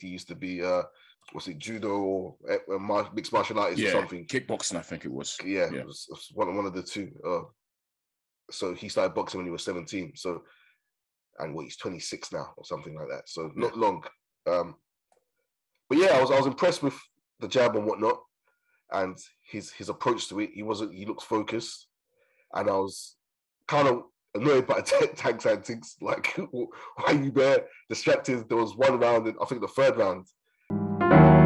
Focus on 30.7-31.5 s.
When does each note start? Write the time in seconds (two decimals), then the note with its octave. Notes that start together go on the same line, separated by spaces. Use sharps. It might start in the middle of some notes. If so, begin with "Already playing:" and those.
Already playing: G#2 E3 G3
31.01 F4
31.11 D#2 D#3 F#3 E4 F#4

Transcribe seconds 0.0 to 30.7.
He used to be, uh, was it judo or uh, mar- mixed martial artist or something? kickboxing, I think it was. Yeah, Yeah. It, was, it was one, one of the two. Uh, so he started boxing when he was 17. So, and what he's 26 now or something like that. So not long. Um, but yeah, I was I was impressed with the jab and whatnot, and his his approach to it. He wasn't. He looked focused, and I was kind of annoyed by Tank's antics. Like, why are you there distracted? There was one round, in, I think the third round.